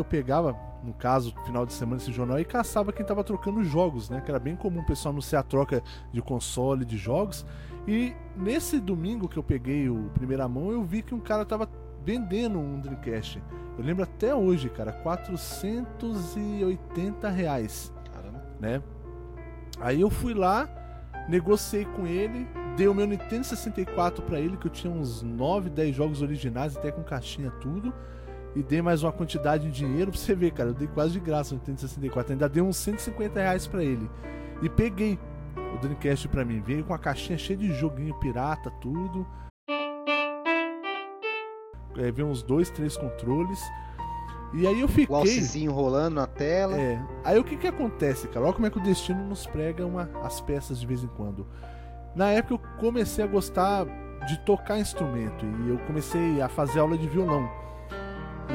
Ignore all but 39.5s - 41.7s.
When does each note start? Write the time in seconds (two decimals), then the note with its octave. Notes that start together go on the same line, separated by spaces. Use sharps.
39.68 D4
40.07 D4
40.46 E4
40.84 G4
41.23 A4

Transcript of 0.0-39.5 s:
pegava, no caso, final de semana esse jornal e caçava quem tava trocando jogos, né? Que era bem comum o pessoal anunciar a troca de console, de jogos. E nesse domingo que eu peguei o primeira mão, eu vi que um cara tava vendendo um Dreamcast. Eu lembro até hoje, cara, 480 reais, Caramba. né? Aí eu fui lá, negociei com ele, dei o meu Nintendo 64 pra ele, que eu tinha uns 9, 10 jogos originais, até com caixinha tudo. E dei mais uma quantidade de dinheiro pra você ver, cara. Eu dei quase de graça no Nintendo 64. Ainda dei uns 150 reais pra ele. E peguei o Dreamcast pra mim. Veio com a caixinha cheia de joguinho pirata, tudo.